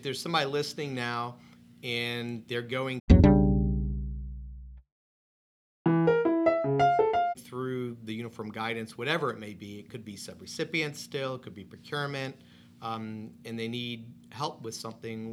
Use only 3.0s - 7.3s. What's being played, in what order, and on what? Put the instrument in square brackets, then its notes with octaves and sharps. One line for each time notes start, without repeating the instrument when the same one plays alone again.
[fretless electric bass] A#1 E2 G2 F#3
B1 C#3 G3 D4
[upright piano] E3
A#4
E4
E5
C#3
F5
A4
F5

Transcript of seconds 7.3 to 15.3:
through the uniform guidance, whatever it may be, it could be subrecipients still, it could be procurement, um, and they need help with something,